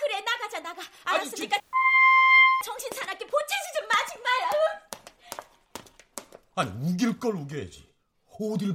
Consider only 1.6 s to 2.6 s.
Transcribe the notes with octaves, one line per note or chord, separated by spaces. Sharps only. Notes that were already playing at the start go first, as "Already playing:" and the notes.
C6